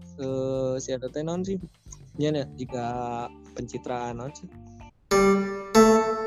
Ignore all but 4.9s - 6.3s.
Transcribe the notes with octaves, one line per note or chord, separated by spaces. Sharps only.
G3
A3